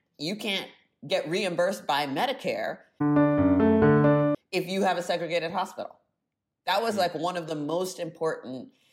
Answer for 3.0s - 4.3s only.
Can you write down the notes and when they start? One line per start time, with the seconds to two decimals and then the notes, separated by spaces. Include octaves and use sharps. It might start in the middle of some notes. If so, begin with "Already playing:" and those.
Already playing: D3
3.16 D4
3.38 F#2
3.60 A3
3.82 D3
4.04 D4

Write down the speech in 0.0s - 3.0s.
you can't get reimbursed by Medicare